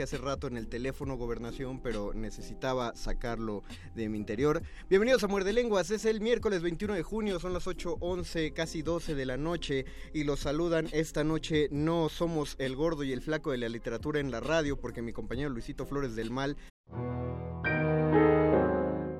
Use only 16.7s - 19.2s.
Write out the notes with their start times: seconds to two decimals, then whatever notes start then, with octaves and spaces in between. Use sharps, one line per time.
16.91 E2 B2
17.64 D#2 D#3 B3 G6 A#6 D7
18.12 D#4 G#4 A4
18.53 G#2 F#3 C4